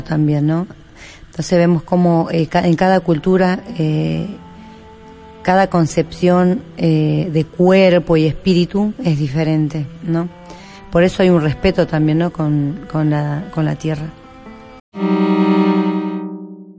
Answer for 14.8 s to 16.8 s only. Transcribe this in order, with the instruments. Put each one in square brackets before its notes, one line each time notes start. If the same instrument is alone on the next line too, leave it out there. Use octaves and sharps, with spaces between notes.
[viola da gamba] F#3 G3 D#4